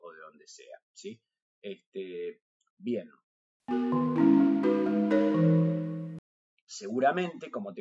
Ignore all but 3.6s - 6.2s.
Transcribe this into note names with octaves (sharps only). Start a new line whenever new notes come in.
B3 F#4 A#4
D#3
G#3 C#4 E4
G#3
D#4 F#4 B4
G#3
D#4 A#4 C#5
E3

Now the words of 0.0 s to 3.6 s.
o de donde sea, ¿sí? Este, bien,